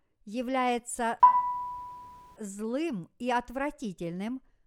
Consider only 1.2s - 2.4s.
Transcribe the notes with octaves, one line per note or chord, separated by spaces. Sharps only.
B5